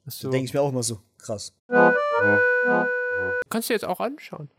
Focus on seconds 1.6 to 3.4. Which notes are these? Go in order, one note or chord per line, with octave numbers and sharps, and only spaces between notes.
F3 G#3 B3 B4
D5
A#4
G#2 B4
F3 G#3 B3
F#2